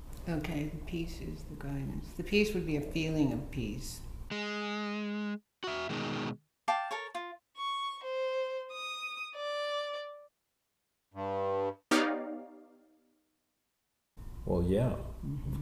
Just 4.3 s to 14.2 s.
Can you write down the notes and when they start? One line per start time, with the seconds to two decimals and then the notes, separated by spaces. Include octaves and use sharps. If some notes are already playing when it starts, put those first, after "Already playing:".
4.31 G#3
5.64 F#4 E5
5.90 B2 D#3 G#3
6.68 F5 G5 A5 D6
6.91 A4 A#4 C#5
7.15 F4
7.57 C#6
8.04 C5
8.72 D#6
9.36 D5
11.14 G2
11.91 B3 D#4 G4 C#5 D5 F5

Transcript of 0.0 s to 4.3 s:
Okay, the peace is the guidance. The peace would be a feeling of peace.